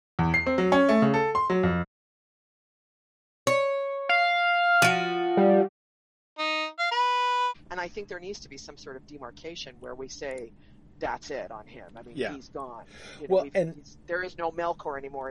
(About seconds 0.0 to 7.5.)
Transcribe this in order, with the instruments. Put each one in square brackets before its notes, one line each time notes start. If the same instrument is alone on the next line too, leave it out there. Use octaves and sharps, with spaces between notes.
[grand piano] E2
C7
C4
F#3
C#4
A3
C#3
A4
C6
F#3
F2
[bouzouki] C#5
[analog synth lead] F5
[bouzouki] F3 F#4
[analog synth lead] G3
[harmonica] D#4
F5
B4